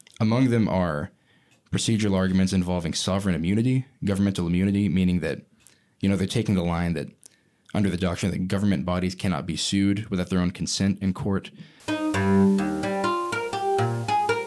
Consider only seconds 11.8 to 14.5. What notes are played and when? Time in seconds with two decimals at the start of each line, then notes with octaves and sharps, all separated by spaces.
11.88 D#4
12.14 G2
12.58 D#2
12.83 G3
13.04 F4
13.32 A#4
13.53 G4
13.78 A#2
14.08 G#4
14.29 A#4